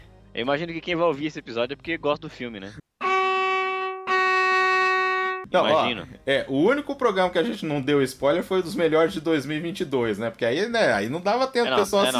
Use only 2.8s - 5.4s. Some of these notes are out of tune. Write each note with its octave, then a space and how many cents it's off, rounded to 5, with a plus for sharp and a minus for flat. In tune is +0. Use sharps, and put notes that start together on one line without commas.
F#4 +40
F#4 +20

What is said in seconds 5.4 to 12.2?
Não, ó, imagino. É, o único programa que a gente não deu spoiler foi o dos melhores de 2022, né? Porque aí, né, aí não dava tempo É, do não, pessoal é, não.